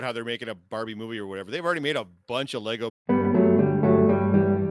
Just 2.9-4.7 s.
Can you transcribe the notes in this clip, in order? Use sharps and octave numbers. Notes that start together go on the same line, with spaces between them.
G2 G3 B3
B3
G2 F#3 A3
D3 G3
G2 F#3 A3
G2 G3
E3 G3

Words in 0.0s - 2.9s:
how they're making a Barbie movie or whatever. They've already made a bunch of Lego